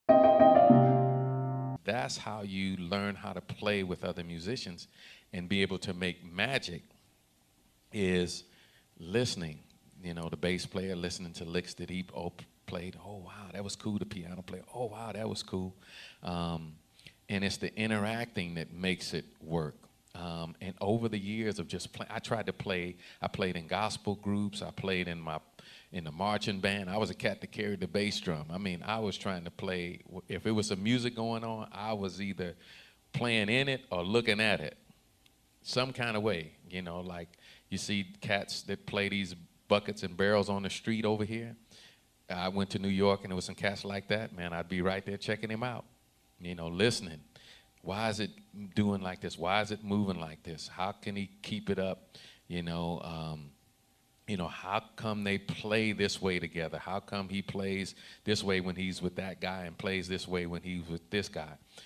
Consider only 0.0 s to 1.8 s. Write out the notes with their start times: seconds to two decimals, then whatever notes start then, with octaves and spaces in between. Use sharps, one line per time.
0.09 C4 D#5 G5
0.24 D#5 G5
0.40 C4 D#5 G5
0.55 D5 F5
0.70 C3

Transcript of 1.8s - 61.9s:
that's how you learn how to play with other musicians and be able to make magic is listening. You know the bass player listening to licks that he played. Oh wow that was cool the piano player. Oh wow that was cool. Um, and it's the interacting that makes it work um, and over the years of just playing, I tried to play. I played in gospel groups. I played in my in the marching band. I was a cat that carried the bass drum. I mean, I was trying to play. If it was some music going on, I was either playing in it or looking at it, some kind of way. You know, like you see cats that play these buckets and barrels on the street over here. I went to New York and there was some cats like that. Man, I'd be right there checking him out. You know, listening why is it doing like this? Why is it moving like this? How can he keep it up? You know, um, you know, how come they play this way together? How come he plays this way when he's with that guy and plays this way when he's with this guy?